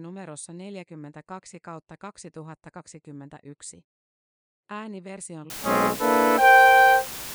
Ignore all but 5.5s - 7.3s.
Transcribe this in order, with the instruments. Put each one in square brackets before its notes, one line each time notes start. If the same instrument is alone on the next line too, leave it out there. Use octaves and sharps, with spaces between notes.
[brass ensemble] B1 G#3 C4 C#4 G#4
A#3 D4 E4 A4 B4
A#4 C5 G5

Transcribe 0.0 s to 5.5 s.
numerossa 42 kautta 2021. Ääniversion